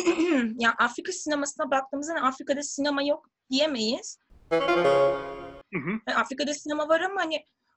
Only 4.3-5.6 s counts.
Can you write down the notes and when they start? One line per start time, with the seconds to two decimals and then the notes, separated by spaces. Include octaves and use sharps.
4.51 E3
4.60 C#4
4.68 F4
4.76 F3
4.84 C#3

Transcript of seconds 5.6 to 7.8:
Hı hı. Yani Afrika'da sinema var ama hani